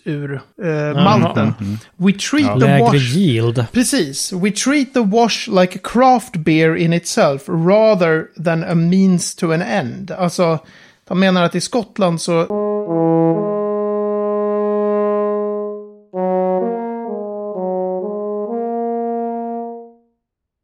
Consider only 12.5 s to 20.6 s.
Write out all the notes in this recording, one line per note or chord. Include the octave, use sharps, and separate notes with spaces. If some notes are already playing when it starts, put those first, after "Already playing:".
Already playing: G#3
E3
G#3
F#3
A#3
G#3
F#3
G#3
A#3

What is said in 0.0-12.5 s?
ur eh, malten. We treat the Lägre wash... yield. Precis. We treat the wash like a craft beer in itself rather than a means to an end. Alltså, de menar att i Skottland så,